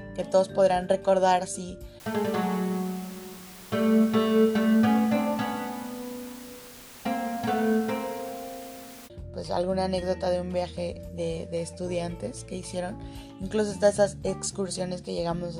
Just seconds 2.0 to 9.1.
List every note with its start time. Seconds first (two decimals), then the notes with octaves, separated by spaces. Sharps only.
2.06 A3
2.14 G#3
2.25 G3
2.34 F#3 G#3
3.72 G3 A3
4.13 G3 A3
4.55 G3 A3
4.83 B3 C#4
5.11 C4 D4
5.39 B3 C#4
7.05 A#3 C4
7.43 A#3
7.47 A3 B3
7.88 A#3 C4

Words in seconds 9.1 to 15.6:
pues alguna anécdota de un viaje de, estudiantes que hicieron, incluso hasta esas excursiones que llegamos a